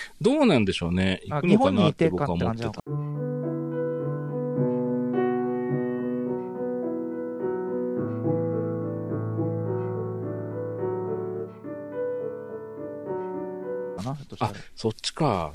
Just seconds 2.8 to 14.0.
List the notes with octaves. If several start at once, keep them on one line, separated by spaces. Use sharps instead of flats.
D3
B3
E4
B4
D3
B3
B2
B3
F#4
B4
B2
B3
F#3
B3
E4
B4
F#3
B3
A2
E3
A3
D4
A2
E3
F#3
A3
D4
B4
F#3
A3
A3
D4
B4
A3
A3
D4
F#3
D4
B4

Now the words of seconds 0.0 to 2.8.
どうなんでしょうね。行あくのか日本にてないって僕は思ってた。